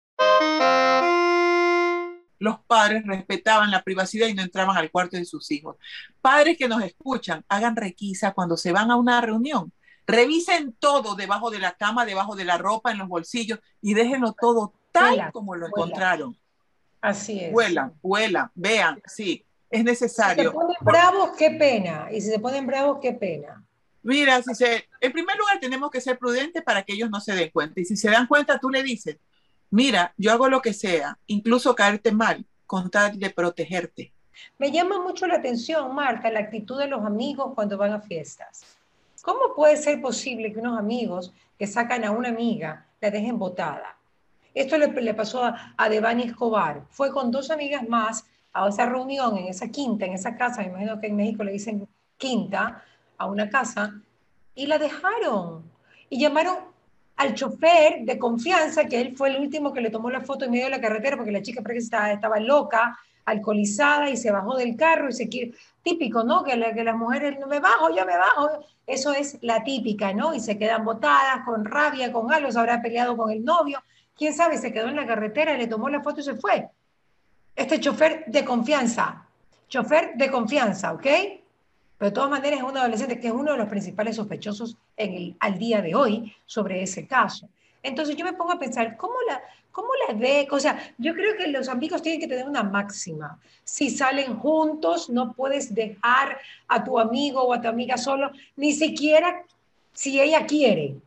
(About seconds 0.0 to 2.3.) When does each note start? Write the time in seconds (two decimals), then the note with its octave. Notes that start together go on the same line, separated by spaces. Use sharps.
0.20 C5 D#5
0.40 D#4
0.60 C4 F5
1.01 F4